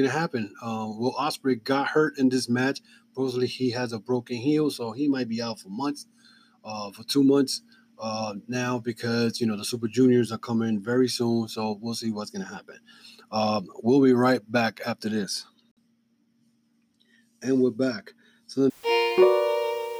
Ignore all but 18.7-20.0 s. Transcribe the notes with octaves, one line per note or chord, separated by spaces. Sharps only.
F4 A#4
F#4 A#4 B4 D5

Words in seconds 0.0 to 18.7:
going to happen. Uh, Will Ospreay got hurt in this match. Supposedly he has a broken heel, so he might be out for months, uh, for two months uh, now because you know the Super Juniors are coming very soon. So we'll see what's going to happen. Um, we'll be right back after this. And we're back. So the